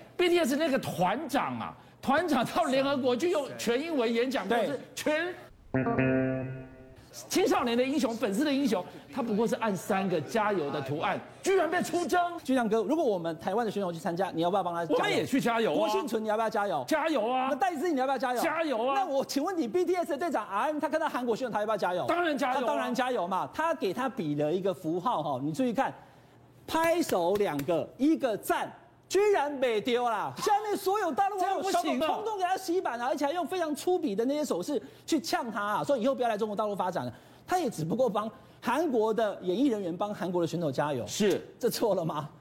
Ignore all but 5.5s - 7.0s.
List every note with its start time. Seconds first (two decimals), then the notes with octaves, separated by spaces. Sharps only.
5.74 C3
5.86 A#3
5.98 C3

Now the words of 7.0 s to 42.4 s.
青少年的英雄、粉丝的英雄。他不过是按三个加油的图案，居然被出征。就像哥，如果我们台湾的选手去参加，你要不要帮他加油？我们也去加油啊！郭婞淳，你要不要加油？加油啊！那戴资颖，你要不要加油？加油啊！那我请问你，BTS 的队长 RM，他看到韩国选手，他要不要加油？当然加油，他当然加油嘛！他给他比了一个符号哈，你注意看，拍手两个，一个赞。居然被丢了！下面所有大陆网友不行，通通给他洗版啊，而且还用非常粗鄙的那些手势去呛他啊，说以后不要来中国大陆发展了。他也只不过帮韩国的演艺人员帮韩国的选手加油，是这错了吗？